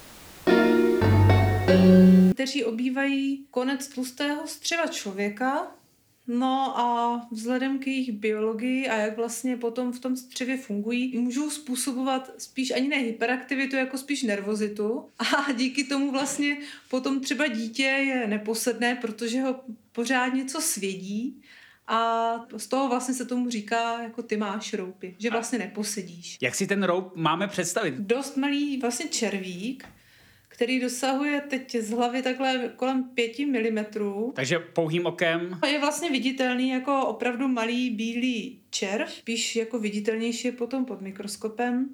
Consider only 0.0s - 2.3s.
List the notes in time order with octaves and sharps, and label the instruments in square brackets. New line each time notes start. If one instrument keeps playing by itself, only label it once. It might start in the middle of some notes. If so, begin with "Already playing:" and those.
[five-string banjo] A#3 F4 F#4 [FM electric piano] D#4
[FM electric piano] G1 [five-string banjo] A3 D#4
[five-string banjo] F#4 F#5
[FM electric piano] F#3 [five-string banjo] G4 C#5